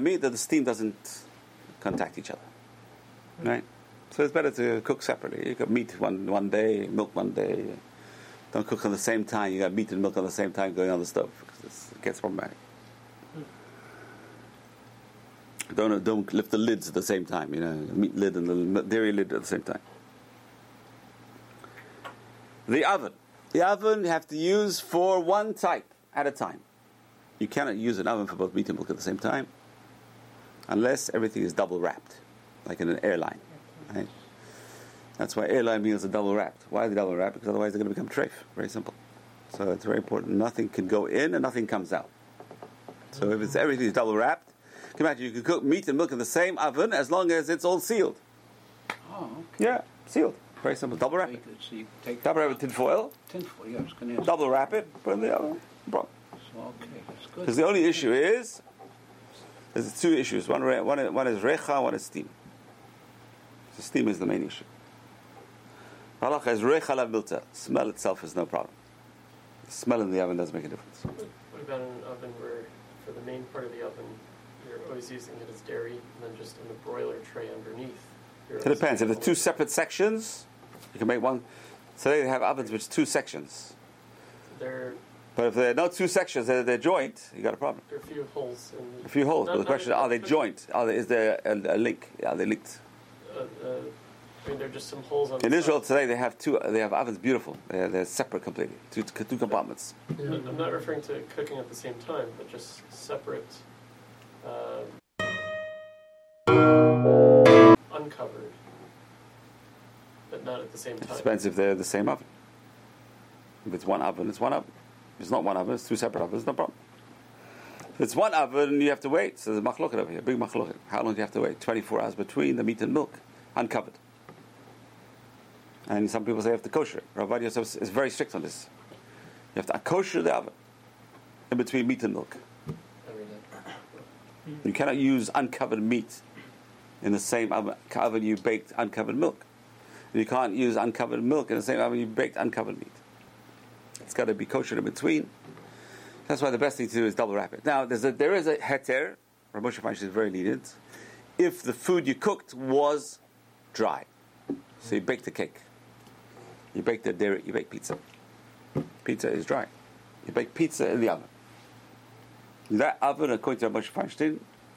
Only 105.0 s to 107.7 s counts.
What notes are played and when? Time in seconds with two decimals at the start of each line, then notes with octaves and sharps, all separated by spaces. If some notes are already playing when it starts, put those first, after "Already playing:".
105.19 D#5
106.47 B2 D#3
107.04 D2
107.45 A2 E4 D5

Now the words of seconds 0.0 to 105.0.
meat, that the steam doesn't contact each other. Right? So it's better to cook separately. You got meat one, one day, milk one day. Don't cook on the same time. You got meat and milk on the same time going on the stove because it gets problematic. Don't don't lift the lids at the same time. You know, meat lid and the dairy lid at the same time. The oven. The oven you have to use for one type at a time. You cannot use an oven for both meat and milk at the same time, unless everything is double wrapped, like in an airline. Right? That's why airline meals are double wrapped. Why are they double wrapped? Because otherwise they're going to become treif. Very simple. So it's very important. Nothing can go in and nothing comes out. So if it's everything is double wrapped, can imagine you can cook meat and milk in the same oven as long as it's all sealed. Oh, Yeah, sealed. Very simple. Double wrap okay. it. So so you take Double wrap it tin foil. tin foil. Yeah, I was going to ask. Double wrap it. Put it in the oven. No problem. So, okay, that's good. Because the only issue is there's two issues. One, one, one is recha, one is steam. So steam is the main issue. Halacha is milta. Smell itself is no problem. The smell in the oven doesn't make a difference. What about an oven where, for the main part of the oven, you're always using it as dairy, and then just in the broiler tray underneath? It depends. If the two separate sections, you can make one. Today they have ovens which two sections. There, But if there are no two sections, they're, they're joint, you got a problem. there are a few holes in. A few holes. Not- but the question is, are they joint? Are there, is there a, a link? Are they linked? Uh, uh, I mean, there are just some holes on. In Israel side. today, they have two. They have ovens. Beautiful. They're, they're separate completely. Two, two compartments. Yeah, I'm not referring to cooking at the same time, but just separate, uh,